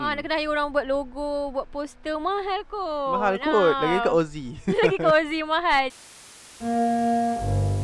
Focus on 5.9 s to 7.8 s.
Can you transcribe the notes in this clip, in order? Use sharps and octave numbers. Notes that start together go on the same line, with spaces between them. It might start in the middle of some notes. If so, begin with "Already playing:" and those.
A#3
G1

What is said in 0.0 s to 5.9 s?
Ah, nak kena hire orang buat logo, buat poster mahal kot. Mahal kot Ah. Lagi kat Ozi lagi cozy mahal.